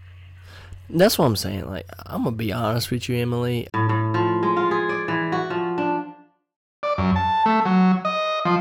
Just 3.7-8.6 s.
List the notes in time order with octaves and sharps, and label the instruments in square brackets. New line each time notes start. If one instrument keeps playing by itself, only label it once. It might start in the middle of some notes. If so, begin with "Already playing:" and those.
[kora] A2
A2
F3
G#3
F4
G#4
D5
E3
F#4
F3
D4
[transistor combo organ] D5
F#2
A5
A3
F#3
D#5
F3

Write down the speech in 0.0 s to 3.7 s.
That's what I'm saying. Like, I'm gonna be honest with you, Emily.